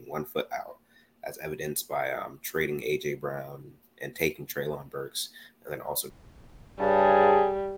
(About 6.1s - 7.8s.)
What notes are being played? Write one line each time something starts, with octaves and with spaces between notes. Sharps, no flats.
G2 C#3 G3 G#4 A5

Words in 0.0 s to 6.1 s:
one foot out, as evidenced by um, trading AJ Brown and taking Treylon Burks, and then also